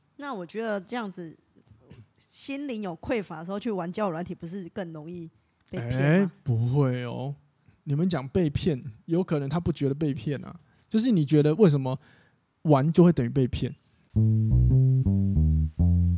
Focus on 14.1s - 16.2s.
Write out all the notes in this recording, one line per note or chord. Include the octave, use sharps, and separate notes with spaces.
A2
B1
C3
G2
D#2
F2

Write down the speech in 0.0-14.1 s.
那我觉得这样子，心灵有匮乏的时候去玩交友软体，不是更容易被骗吗？欸，不会哦，你们讲被骗，有可能他不觉得被骗啊，就是你觉得为什么？玩就会等于被骗，